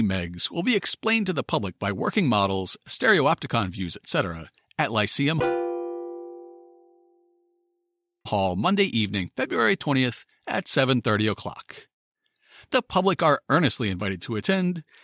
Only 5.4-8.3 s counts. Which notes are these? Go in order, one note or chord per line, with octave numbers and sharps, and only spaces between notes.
F4 G4 B4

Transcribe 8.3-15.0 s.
Hall Monday evening, February 20th at 7.30 o'clock. The public are earnestly invited to attend,